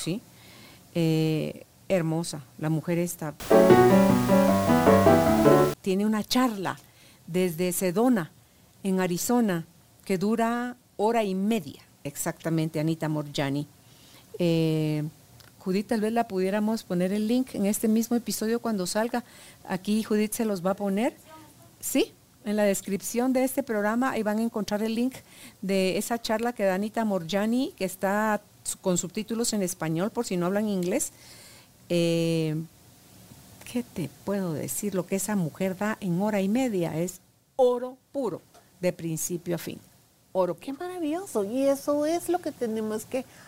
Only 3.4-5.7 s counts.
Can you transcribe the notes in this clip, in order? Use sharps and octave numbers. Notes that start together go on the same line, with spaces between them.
F#3 A3 C#4 E4 G4
B2 F#4
G3 C#4
B2
G3 C#4
G2
E3 B3
G2 A4 C#5
E3 B3 E4 G4
D2 E4
E4
D3 A3 C#4
F#4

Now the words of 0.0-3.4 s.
Sí. Eh, hermosa, la mujer esta.